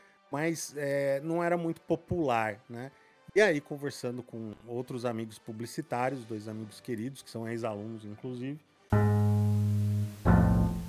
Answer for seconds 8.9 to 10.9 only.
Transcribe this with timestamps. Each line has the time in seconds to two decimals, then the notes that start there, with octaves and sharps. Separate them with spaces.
8.92 G#2
10.25 F1 B1 F2 A2